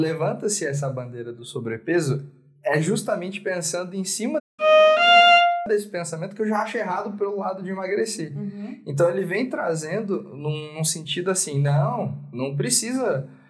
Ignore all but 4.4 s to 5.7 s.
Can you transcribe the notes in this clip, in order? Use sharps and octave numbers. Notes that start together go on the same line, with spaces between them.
D#5
F5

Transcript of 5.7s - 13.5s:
desse pensamento que eu já acho errado pelo lado de emagrecer. Uhum. Então ele vem trazendo num, num, sentido assim, não, não precisa